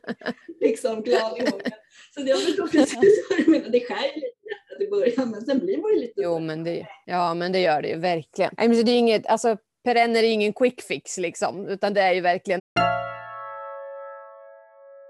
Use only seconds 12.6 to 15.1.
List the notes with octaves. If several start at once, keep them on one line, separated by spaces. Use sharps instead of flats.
A#1 C#5 E5 F5 A5 F6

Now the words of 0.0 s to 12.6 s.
liksom glad i hågen. Så jag förstår precis vad du menar. Det skär ju lite i början men sen blir man ju lite Jo, men det, ja, men det gör det ju verkligen. Det är inget, alltså, perenner är ingen quick fix, liksom, utan det är ju verkligen,